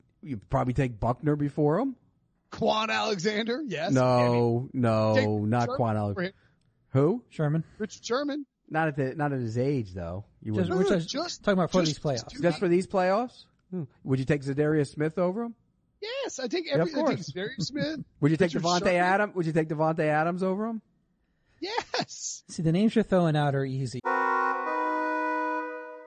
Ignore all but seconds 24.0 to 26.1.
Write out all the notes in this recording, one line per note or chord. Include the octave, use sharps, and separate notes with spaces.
C4 F#4 A#4 B4
D#4 B4